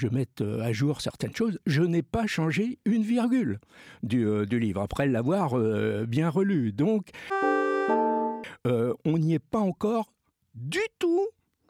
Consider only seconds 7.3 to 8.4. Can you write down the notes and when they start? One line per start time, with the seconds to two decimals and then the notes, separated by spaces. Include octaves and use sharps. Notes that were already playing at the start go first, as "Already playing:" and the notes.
Already playing: G4
7.42 D4 A4 C5 G5
7.88 A#3 D#4 A4 D#5 A5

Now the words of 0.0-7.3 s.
je mette euh, à jour certaines choses. Je n'ai pas changé une virgule du, du livre, après l'avoir bien relu. Donc